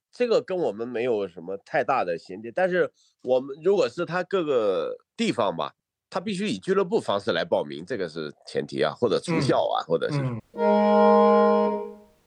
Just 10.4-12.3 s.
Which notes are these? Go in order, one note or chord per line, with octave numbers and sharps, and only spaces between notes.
G#3 A#4